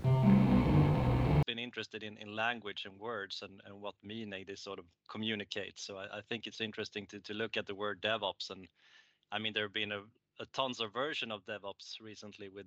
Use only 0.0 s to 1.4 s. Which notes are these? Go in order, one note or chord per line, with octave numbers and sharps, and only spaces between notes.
C3
C3 G3 A3
B1 E2 B3
E2 G2 D3 D#3
D#1 B1
D2 D3 E3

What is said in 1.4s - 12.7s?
been interested in, in language and words and, and what meaning they sort of communicate. So I, I think it's interesting to, to look at the word DevOps and I mean, there have been a a tons of version of DevOps recently with